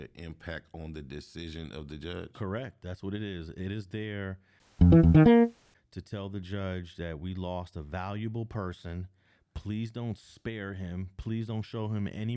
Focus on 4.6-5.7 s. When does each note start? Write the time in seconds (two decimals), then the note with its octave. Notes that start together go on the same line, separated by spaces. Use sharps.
4.81 F2
4.92 E3
5.03 E2
5.14 D#3
5.26 A#3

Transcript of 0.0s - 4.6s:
an impact on the decision of the judge? Correct. That's what it is. It is there